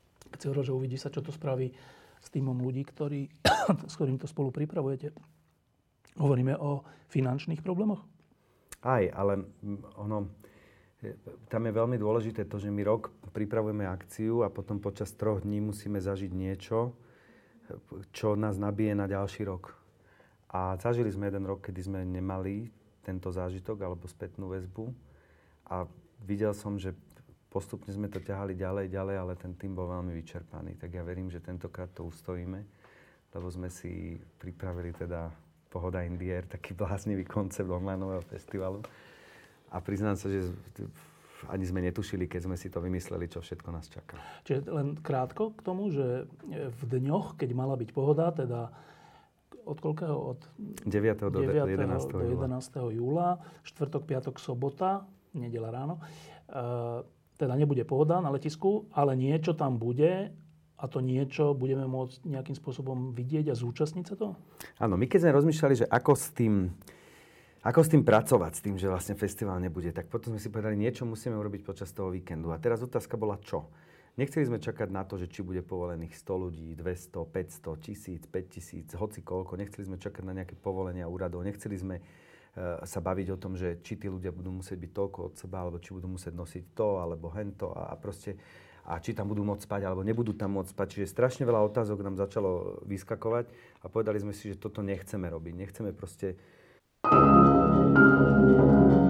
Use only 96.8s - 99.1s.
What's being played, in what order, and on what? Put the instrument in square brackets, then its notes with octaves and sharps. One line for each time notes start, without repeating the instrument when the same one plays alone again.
[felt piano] D#6
C#2 E6
F3
C#2
C#2
C3 F6
C#2
C3
C#2
F#3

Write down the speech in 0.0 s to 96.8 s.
Keď si hovoril, že uvidí sa, čo to spraví s týmom ľudí, ktorý, s ktorým to spolu pripravujete. Hovoríme o finančných problémoch? Aj, ale ono, tam je veľmi dôležité to, že my rok pripravujeme akciu a potom počas troch dní musíme zažiť niečo, čo nás nabije na ďalší rok. A zažili sme jeden rok, kedy sme nemali tento zážitok alebo spätnú väzbu. A videl som, že postupne sme to ťahali ďalej, ďalej, ale ten tým bol veľmi vyčerpaný. Tak ja verím, že tentokrát to ustojíme, lebo sme si pripravili teda Pohoda Indier, taký bláznivý koncept online festivalu a priznám sa, že ani sme netušili, keď sme si to vymysleli, čo všetko nás čaká. Čiže len krátko k tomu, že v dňoch, keď mala byť pohoda, teda od koľkého? Od 9. do 9. 11. do 11. júla, štvrtok, piatok, sobota, nedela ráno. E, teda nebude pohoda na letisku, ale niečo tam bude a to niečo budeme môcť nejakým spôsobom vidieť a zúčastniť sa to? Áno, my keď sme rozmýšľali, že ako s tým ako s tým pracovať, s tým, že vlastne festival nebude? Tak potom sme si povedali, niečo musíme urobiť počas toho víkendu. A teraz otázka bola čo? Nechceli sme čakať na to, že či bude povolených 100 ľudí, 200, 500, 1000, 5000, hoci koľko. Nechceli sme čakať na nejaké povolenia úradov. Nechceli sme uh, sa baviť o tom, že či tí ľudia budú musieť byť toľko od seba, alebo či budú musieť nosiť to, alebo hento a, a proste a či tam budú môcť spať, alebo nebudú tam môcť spať. Čiže strašne veľa otázok nám začalo vyskakovať a povedali sme si, že toto nechceme robiť. Nechceme proste